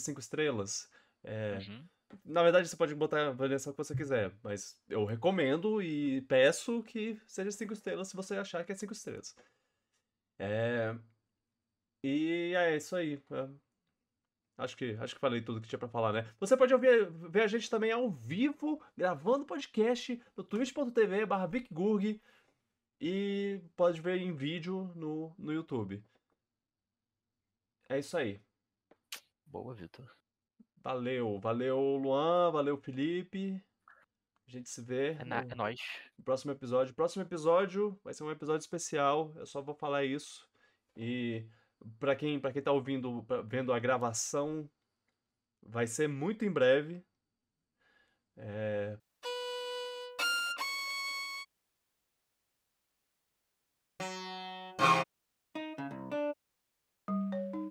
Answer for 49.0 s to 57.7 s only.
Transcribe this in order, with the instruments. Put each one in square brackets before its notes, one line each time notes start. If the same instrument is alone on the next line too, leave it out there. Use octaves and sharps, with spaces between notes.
[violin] B4
F6
C#6
[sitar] F#3
G#2 C3 E3
[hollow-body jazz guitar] D#4
C#3
C2
D4
[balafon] G3
C#5
D#4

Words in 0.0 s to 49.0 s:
cinco estrelas. É, Uhum. na verdade, você pode botar a avaliação que você quiser, mas eu recomendo e peço que seja cinco estrelas se você achar que é cinco estrelas. É... E é isso aí. é. Acho que, acho que falei tudo que tinha pra falar, né? Você pode ouvir, ver a gente também ao vivo, gravando podcast no twitch.tv barra e pode ver em vídeo no, no YouTube. É isso aí. Boa, Vitor. Valeu, valeu Luan, valeu Felipe. A gente se vê É, no é nóis. próximo episódio. Próximo episódio vai ser um episódio especial, eu só vou falar isso. E pra quem, para quem tá ouvindo, pra- vendo a gravação, vai ser muito em breve. É,